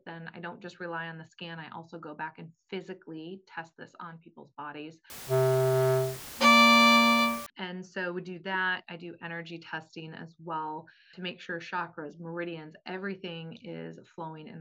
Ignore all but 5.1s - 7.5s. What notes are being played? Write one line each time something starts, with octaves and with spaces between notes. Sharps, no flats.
C3
A#3 D5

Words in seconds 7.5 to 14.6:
And so we do that. I do energy testing as well to make sure chakras, meridians, everything is flowing in